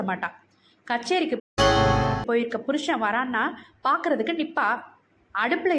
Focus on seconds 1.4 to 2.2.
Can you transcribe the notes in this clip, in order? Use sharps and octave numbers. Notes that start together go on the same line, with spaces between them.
G#1 A2 C#4 G#4 A4 F#5 C6
C3 A3